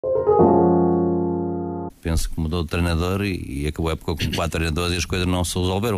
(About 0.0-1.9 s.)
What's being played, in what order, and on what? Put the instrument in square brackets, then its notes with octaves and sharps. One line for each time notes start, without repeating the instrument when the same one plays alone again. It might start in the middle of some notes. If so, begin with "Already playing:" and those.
[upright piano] C5
A#4
G#4
F#2 F3 G#3 C#4 F#4